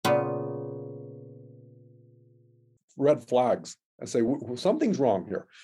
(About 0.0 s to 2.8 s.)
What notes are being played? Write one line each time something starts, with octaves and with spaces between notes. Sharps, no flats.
A#2 C#3 B3 F4